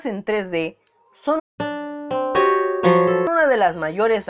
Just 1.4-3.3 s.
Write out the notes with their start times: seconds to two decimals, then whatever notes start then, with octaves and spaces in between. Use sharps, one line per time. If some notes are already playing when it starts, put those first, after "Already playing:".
1.60 D4
2.11 C4
2.35 F#4 G4 C#5 D#5
2.83 F3 F#3 B4 C#5
3.07 A4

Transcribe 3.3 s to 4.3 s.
una de las mayores